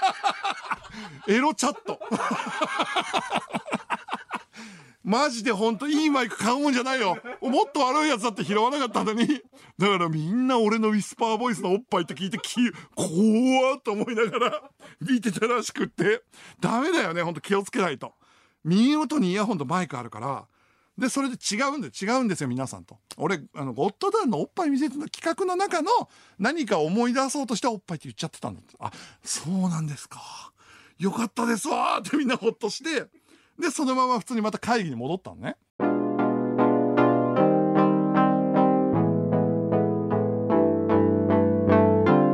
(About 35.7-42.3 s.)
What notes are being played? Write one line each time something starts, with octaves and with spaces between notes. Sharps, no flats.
B2 G#3 B3 D4 F4
B2 G#3 B3 D4 F4
B2 G#3 B3 D4 F4
B2 G#3 B3 D4 F4
D#3 G3 C4
D#3 G3 C4
D#3 G3 C4
D#3 G3 C4
A2 E3 G#3 B3
A2 E3 G#3 B3
A2 E3 G#3 B3
A2 E3 G#3 B3
G2 E3 A3
G2 E3 A3
G2 E3 A3
G2 E3 A3
D3 G3 C4 F4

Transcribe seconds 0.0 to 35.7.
エロチャット。マジでほんといいマイク買うもんじゃないよ。もっと悪いやつだって拾わなかったのに。だからみんな俺のウィスパーボイスのおっぱいって聞いてき、怖ーと思いながら見てたらしくって。ダメだよね、ほんと気をつけないと。耳元にイヤホンとマイクあるから。で、それで違うんだよ。違うんですよ、皆さんと。俺、あの、ゴッドダンのおっぱい見せてた企画の中の何か思い出そうとしておっぱいって言っちゃってたんだって。あ、そうなんですか。よかったですわーってみんなほっとして、で、そのまま普通にまた会議に戻ったのね。